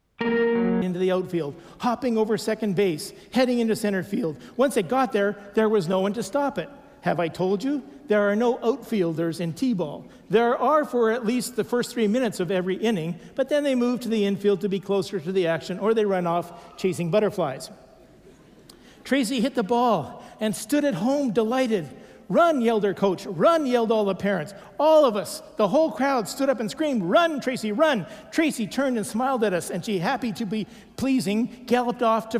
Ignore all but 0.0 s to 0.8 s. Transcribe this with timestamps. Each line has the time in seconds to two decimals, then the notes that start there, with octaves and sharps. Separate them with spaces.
0.21 A#3 A#4
0.55 F#3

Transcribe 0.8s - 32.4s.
into the outfield, hopping over second base, heading into center field. Once it got there, there was no one to stop it. Have I told you? There are no outfielders in T ball. There are for at least the first three minutes of every inning, but then they move to the infield to be closer to the action or they run off chasing butterflies. Tracy hit the ball and stood at home delighted. Run, yelled her coach. Run, yelled all the parents. All of us, the whole crowd, stood up and screamed, Run, Tracy, run. Tracy turned and smiled at us, and she, happy to be pleasing, galloped off to